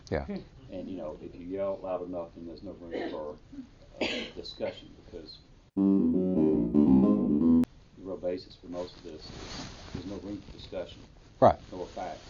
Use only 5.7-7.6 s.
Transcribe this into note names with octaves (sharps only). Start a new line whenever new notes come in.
G2
E2
F#2
D#2
A#1
D2
C2
G#2
G1
D2
E2